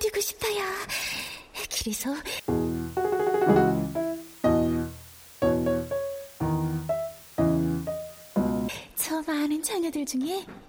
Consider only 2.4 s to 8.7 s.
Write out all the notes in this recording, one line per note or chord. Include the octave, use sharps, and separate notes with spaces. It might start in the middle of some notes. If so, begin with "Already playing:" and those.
E2 B2 G#4
F#4
G#4
F#4
G#4
F#4
G#4
F#4
C#2 C#3 E3 G#4
F#4
E4
E2 B2 D#5
E2 B2 C#5
C#5
C#5
E2 D#3
E5
E2 C#3 E3 D#5
D#5
C#2 B2